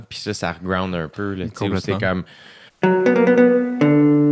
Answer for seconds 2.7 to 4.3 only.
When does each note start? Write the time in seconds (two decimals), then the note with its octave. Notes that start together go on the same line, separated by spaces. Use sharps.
2.83 F#3
3.06 B3
3.16 A#3
3.27 B3
3.38 B3
3.81 D3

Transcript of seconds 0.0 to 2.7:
Puis ça, ça reground un peu. là, C'est comme.